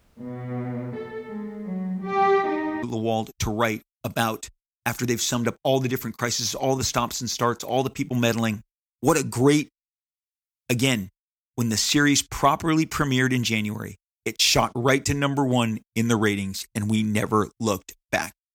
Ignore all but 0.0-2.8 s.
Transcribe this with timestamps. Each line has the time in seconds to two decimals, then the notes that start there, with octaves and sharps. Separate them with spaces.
0.21 B2
0.96 A4
1.29 G#3
1.65 F#3
2.02 G4
2.48 D#4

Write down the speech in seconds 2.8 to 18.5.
Lewald to write about after they've summed up all the different crises, all the stops and starts, all the people meddling. What a great, again, when the series properly premiered in January, it shot right to number one in the ratings and we never looked back.